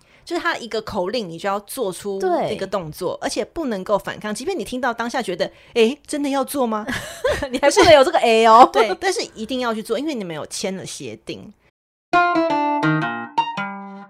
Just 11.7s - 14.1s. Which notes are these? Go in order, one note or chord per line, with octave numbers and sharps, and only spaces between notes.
F4
E4
D4
D#3
A#2
A#5
G3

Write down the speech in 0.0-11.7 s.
就是他一个口令，你就要做出这个动作，而且不能够反抗。即便你听到当下觉得，哎，真的要做吗？你还是得有这个 A 哦。对，但是一定要去做，因为你们有签了协定。